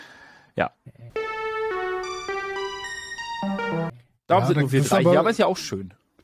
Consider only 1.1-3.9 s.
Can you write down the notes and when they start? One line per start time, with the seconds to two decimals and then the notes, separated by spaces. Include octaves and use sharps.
1.16 A4
1.71 F#4
2.03 D6
2.28 G4
2.56 B5
2.84 A#6
3.18 A#5
3.43 G3
3.59 A#4
3.72 E3